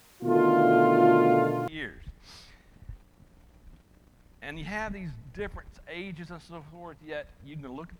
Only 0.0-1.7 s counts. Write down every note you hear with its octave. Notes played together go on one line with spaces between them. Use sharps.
B2 D3 D#3 A3 F4